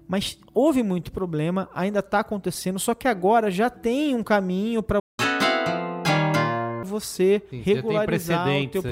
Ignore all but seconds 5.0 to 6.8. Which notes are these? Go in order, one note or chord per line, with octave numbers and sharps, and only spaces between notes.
B3 C#4 F#4 A4 C#5 D#5
B3 C4 E4 F#4 F5 F#5
F3
D#3 G3 A#3 C#5 F5 G#5
A#2 A#3 F4